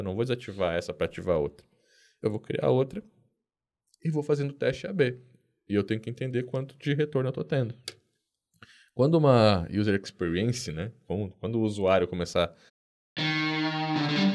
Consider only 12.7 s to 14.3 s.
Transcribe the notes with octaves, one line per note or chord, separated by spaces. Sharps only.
D#3
D3
D3
G3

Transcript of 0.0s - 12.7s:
Eu não vou desativar essa para ativar outra. Eu vou criar outra e vou fazendo teste AB. E eu tenho que entender quanto de retorno eu estou tendo. Quando uma user experience, né? Quando o usuário começar,